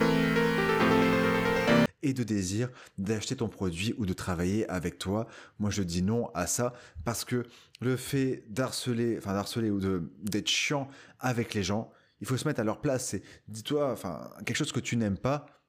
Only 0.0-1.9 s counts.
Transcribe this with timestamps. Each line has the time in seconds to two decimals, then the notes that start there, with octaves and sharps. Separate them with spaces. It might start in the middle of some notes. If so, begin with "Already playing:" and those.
Already playing: E3 A3 C4 A#4
0.36 A#4
0.58 G4
0.69 A4
0.80 A2 F3 A3 C4 G4
0.91 A4
1.02 C5
1.13 C5
1.24 A#4
1.34 A4
1.45 A#4
1.56 C5
1.67 C3 E3 A#3 D5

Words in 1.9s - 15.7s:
et de désir d'acheter ton produit ou de travailler avec toi. Moi, je dis non à ça parce que le fait d'harceler, enfin d'harceler ou d'être chiant avec les gens, il faut se mettre à leur place. C'est, dis-toi, enfin, quelque chose que tu n'aimes pas